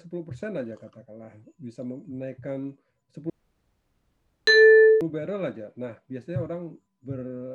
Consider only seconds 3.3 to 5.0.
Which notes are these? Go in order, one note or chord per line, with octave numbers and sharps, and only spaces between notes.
A4